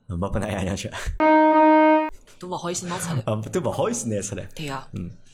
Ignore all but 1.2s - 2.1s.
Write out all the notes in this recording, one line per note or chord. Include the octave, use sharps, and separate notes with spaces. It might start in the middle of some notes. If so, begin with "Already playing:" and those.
Already playing: D#4
D#4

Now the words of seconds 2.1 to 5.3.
都勿好意思拿出来。啊，都勿好意思拿出来。对个，